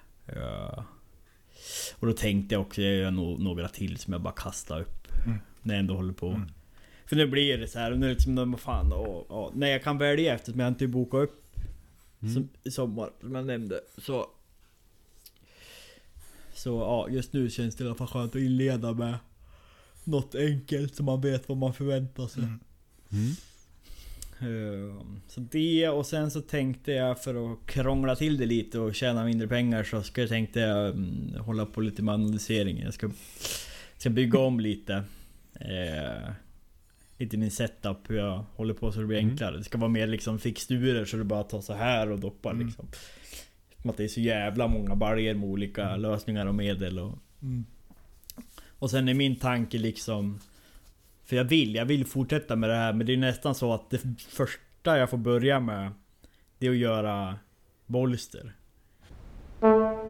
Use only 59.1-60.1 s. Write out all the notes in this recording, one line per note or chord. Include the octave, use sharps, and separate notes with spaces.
A3